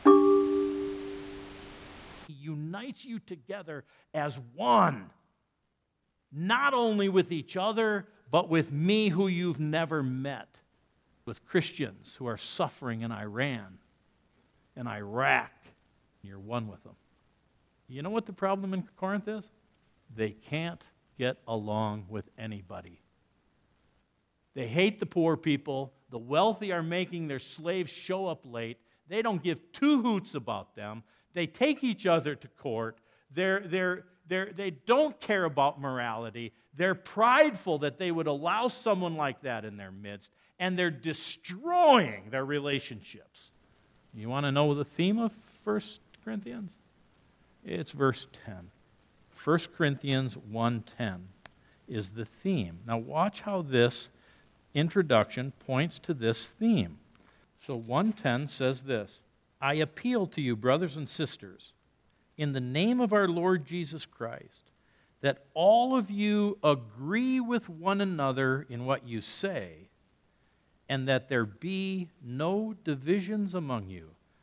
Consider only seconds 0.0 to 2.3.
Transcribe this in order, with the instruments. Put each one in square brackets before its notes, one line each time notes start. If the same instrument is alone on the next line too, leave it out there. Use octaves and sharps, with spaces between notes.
[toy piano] D4 G4 D6